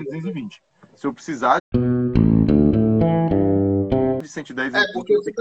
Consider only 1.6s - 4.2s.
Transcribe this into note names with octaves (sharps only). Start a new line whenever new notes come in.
B2
A1
D2
A2
E3
G2
C3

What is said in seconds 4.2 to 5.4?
de 110 é, volts, eu tenho que